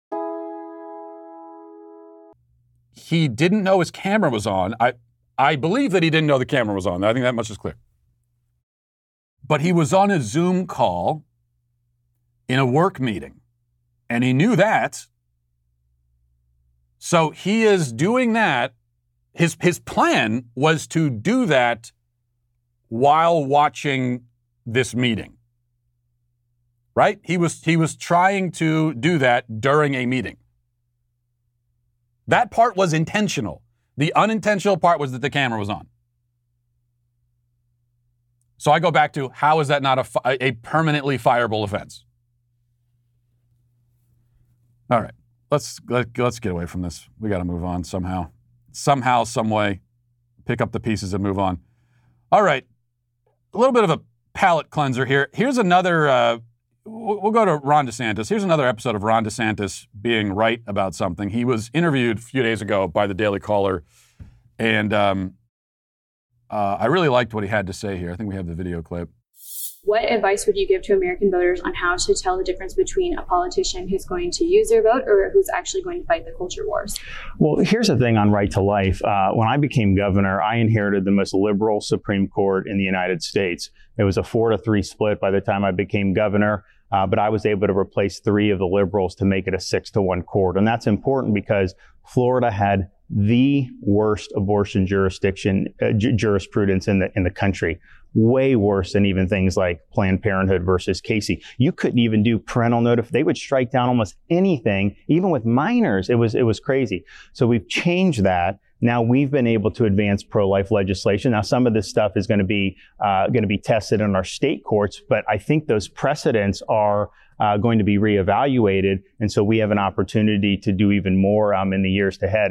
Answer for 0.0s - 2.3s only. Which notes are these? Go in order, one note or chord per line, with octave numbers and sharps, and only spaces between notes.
E4 G#4 D#6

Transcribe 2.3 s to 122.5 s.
He didn't know his camera was on. I, I believe that he didn't know the camera was on. I think that much is clear. But he was on a Zoom call in a work meeting, and he knew that. So he is doing that his his plan was to do that while watching this meeting. Right? He was he was trying to do that during a meeting. That part was intentional. The unintentional part was that the camera was on. So I go back to how is that not a, fi- a permanently fireable offense? All right, let's let, let's get away from this. We got to move on somehow somehow, some way, pick up the pieces and move on. All right, a little bit of a palate cleanser here. Here's another. Uh, we'll go to Ron DeSantis. Here's another episode of Ron DeSantis being right about something. He was interviewed a few days ago by the Daily Caller, and um, uh, I really liked what he had to say here. I think we have the video clip. What advice would you give to American voters on how to tell the difference between a politician who's going to use their vote or who's actually going to fight the culture wars? Well, here's the thing on right to life. Uh, when I became governor, I inherited the most liberal Supreme Court in the United States. It was a four to three split by the time I became governor. Uh, but I was able to replace three of the liberals to make it a six to one court. And that's important because Florida had the worst abortion jurisdiction uh, ju- jurisprudence in the in the country way worse than even things like Planned Parenthood versus Casey. You couldn't even do parental notif. They would strike down almost anything, even with minors. It was it was crazy. So we've changed that. now we've been able to advance pro-life legislation. Now some of this stuff is going to be uh, going to be tested in our state courts, but I think those precedents are uh, going to be reevaluated, and so we have an opportunity to do even more um, in the years ahead.